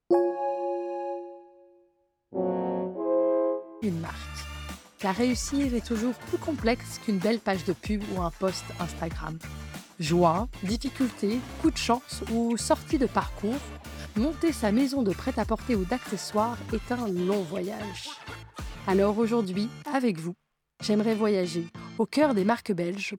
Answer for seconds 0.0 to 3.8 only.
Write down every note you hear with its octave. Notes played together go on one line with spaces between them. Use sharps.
F4 C#5 G#5
F2 A#2 F#3
E4 G#4 C5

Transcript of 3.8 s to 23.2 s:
une marque. Car réussir est toujours plus complexe qu'une belle page de pub ou un post Instagram. Joie, difficulté, coup de chance ou sortie de parcours, monter sa maison de prêt-à-porter ou d'accessoires est un long voyage. Alors aujourd'hui, avec vous, j'aimerais voyager au cœur des marques belges